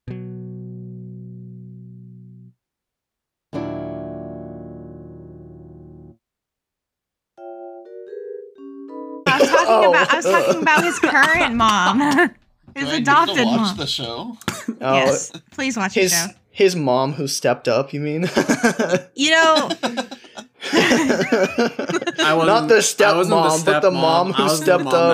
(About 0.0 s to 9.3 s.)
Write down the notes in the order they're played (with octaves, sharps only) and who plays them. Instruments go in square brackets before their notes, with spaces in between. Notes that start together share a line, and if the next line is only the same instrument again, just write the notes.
[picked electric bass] B2 F#3
[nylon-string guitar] D#2 A#2 F#3 D4 E4
[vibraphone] F4 C#5 E5 G5
F#4 A#4 D5
G4 G#4 A#4 B4
C#4 G4
C#4 D#4 A4 B4 D#5 B5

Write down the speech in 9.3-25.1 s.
I was talking Oh. about. I was talking about his current mom, his Do I need adopted to watch mom. the show. Oh, yes, please watch the his show. his mom who stepped up. You mean? You know, I wasn't, Not the I step mom, but the stepmom. mom who I was the stepped mom up.